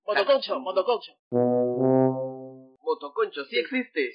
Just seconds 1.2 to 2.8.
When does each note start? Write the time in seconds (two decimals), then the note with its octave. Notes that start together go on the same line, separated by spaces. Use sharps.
1.33 B2
1.76 C3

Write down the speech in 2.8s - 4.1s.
Motoconcho, sí existe.